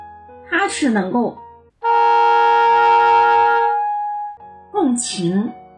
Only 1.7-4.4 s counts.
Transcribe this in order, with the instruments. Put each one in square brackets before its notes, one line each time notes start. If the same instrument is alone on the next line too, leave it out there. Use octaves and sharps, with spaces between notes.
[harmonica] A#4 [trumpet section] G#5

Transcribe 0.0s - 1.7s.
他是能够